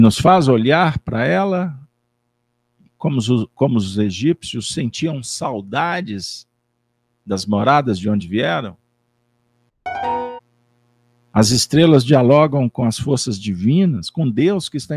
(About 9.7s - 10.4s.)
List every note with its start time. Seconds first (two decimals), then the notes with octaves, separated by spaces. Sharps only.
9.86 F#5
9.95 G5
10.03 B3 A#5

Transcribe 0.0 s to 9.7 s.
nos faz olhar para ela como os, como os egípcios sentiam saudades das moradas de onde vieram,